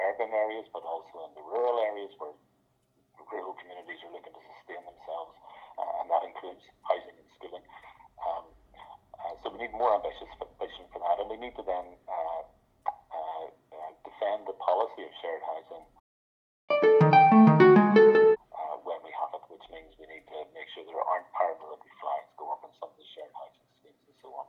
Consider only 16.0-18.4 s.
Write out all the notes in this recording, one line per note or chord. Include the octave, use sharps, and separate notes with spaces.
D5
A4
D#3
G5
A3
D#3
F#4
G#3
A4
A4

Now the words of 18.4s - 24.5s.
uh, when we have it, which means we need to make sure there aren't paramilitary flags go up in some of the shared housing schemes and so on.